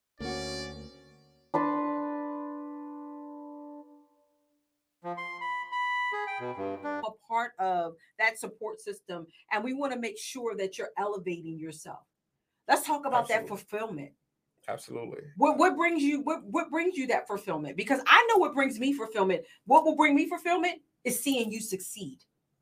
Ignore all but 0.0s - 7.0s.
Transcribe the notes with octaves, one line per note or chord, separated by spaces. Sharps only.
D2 A#3 C#4 F#4 D5
D4 B4 A5 C6
F3
C6
B5
B5
G#4
G5
B2
G2
D4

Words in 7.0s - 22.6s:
a part of that support system, and we want to make sure that you're elevating yourself. Let's talk about that fulfillment. Absolutely. What what brings you what what brings you that fulfillment? Because I know what brings me fulfillment. What will bring me fulfillment is seeing you succeed.